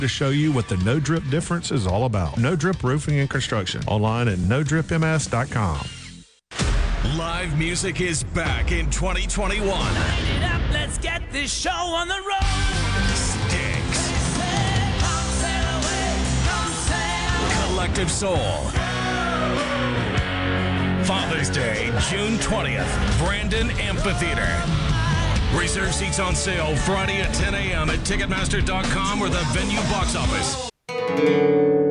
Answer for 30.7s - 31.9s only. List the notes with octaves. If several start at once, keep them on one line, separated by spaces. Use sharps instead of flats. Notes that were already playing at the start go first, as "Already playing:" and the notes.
B3
A2
F#2
D3
F#3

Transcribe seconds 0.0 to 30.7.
us show you what the No Drip difference is all about. No Drip Roofing and Construction. Online at NoDripMS.com. Live music is back in 2021. it up, let's get this show on the road. Styx. Come sail away, come sail. Collective Soul. Father's Day, June 20th, Brandon Amphitheater. Reserve seats on sale Friday at 10 a.m. at Ticketmaster.com or the venue box office.